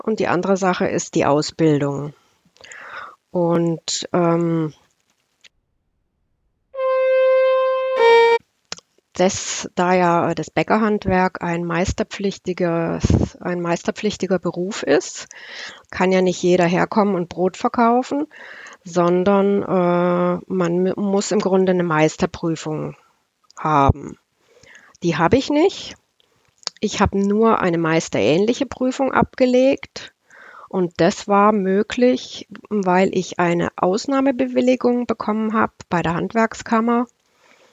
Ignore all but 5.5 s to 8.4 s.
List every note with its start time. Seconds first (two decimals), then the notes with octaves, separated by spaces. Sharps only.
6.76 C5
7.98 A#4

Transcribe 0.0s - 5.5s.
Und die andere Sache ist die Ausbildung. Und ähm,